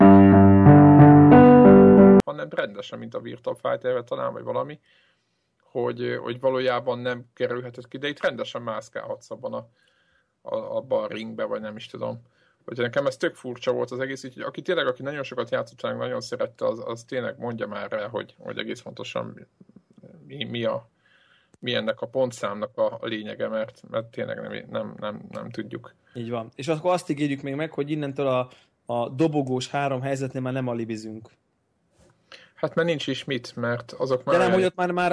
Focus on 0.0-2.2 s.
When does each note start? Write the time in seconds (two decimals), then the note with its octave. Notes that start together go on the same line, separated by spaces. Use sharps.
0.01 G2
0.32 G2
0.66 D3
0.99 D3
1.32 B3
1.64 G3
1.98 G3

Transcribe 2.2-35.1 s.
hanem rendesen, mint a Virtual fighter talán, vagy valami, hogy, hogy valójában nem kerülhetett ki, de itt rendesen mászkálhatsz abban a, a, abban a ringbe, vagy nem is tudom. Hogy nekem ez tök furcsa volt az egész, úgyhogy aki tényleg, aki nagyon sokat játszott, nagyon szerette, az, az tényleg mondja már rá, hogy, hogy egész fontosan mi, mi a, mi ennek a pontszámnak a, a lényege, mert, mert tényleg nem, nem, nem, nem tudjuk. Így van. És akkor azt ígérjük még meg, hogy innentől a, a dobogós három helyzetnél már nem alibizünk. Hát mert nincs is mit, mert azok már... De nem, hogy ott már, már